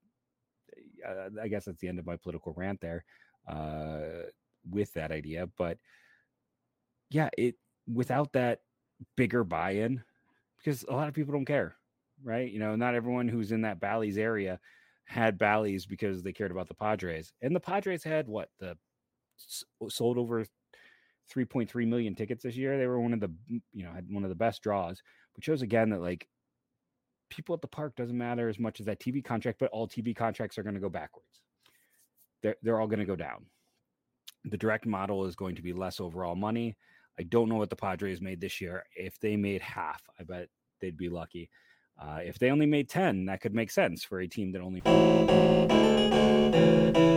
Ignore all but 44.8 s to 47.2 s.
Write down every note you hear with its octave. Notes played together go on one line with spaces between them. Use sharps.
A1 G#2 F#3 E4
A1 G#2 F#3
D2 D3 G#3 E4
A4
G#4
D2 D3 G#3 F#4
D2 C#3 E3
C#3 E3 E4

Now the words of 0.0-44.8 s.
uh, I guess that's the end of my political rant there uh, with that idea. But yeah, it without that bigger buy-in, because a lot of people don't care, right? You know, not everyone who's in that Bally's area had Bally's because they cared about the Padres. And the Padres had what the sold over 3.3 million tickets this year. They were one of the, you know, had one of the best draws, which shows again that like people at the park doesn't matter as much as that TV contract, but all TV contracts are going to go backwards. They're, they're all going to go down. The direct model is going to be less overall money. I don't know what the Padres made this year. If they made half, I bet they'd be lucky. Uh, if they only made 10, that could make sense for a team that only